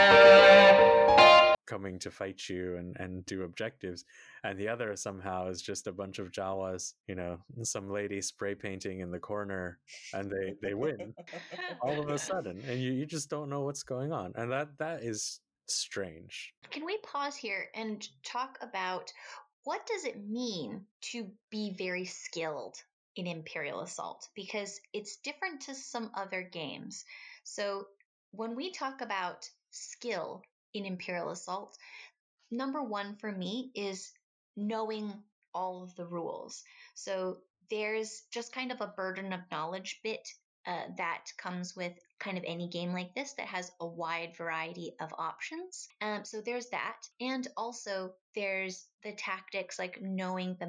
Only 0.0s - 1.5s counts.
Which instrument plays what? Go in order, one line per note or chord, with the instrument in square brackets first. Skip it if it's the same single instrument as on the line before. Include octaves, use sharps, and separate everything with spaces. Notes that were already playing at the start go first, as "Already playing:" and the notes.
Already playing: [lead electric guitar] G3 [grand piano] G5 A#5
[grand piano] A#4 D5
A#4
C5
A#4
G#5
[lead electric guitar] F4 [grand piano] D#5 G5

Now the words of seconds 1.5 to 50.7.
coming to fight you and, and do objectives. And the other somehow is just a bunch of Jawas, you know, some lady spray painting in the corner and they, they win all of a sudden. And you, you just don't know what's going on. And that that is strange. Can we pause here and talk about what does it mean to be very skilled in Imperial Assault? Because it's different to some other games. So when we talk about skill in Imperial Assault, number one for me is knowing all of the rules. So there's just kind of a burden of knowledge bit uh, that comes with kind of any game like this that has a wide variety of options. Um, so there's that. And also there's the tactics like knowing the